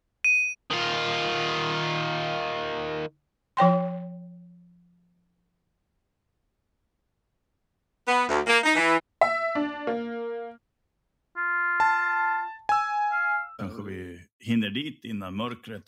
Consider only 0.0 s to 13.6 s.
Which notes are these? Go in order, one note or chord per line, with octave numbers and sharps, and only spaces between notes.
D#7
D#3 F4
F3 C#5 G5 C6
B3
D2
A#3
D#4
E3
E5
D4
A#3
F4
A5
G#5 E6
F5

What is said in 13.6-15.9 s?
kanske vi hinner dit innan mörkret,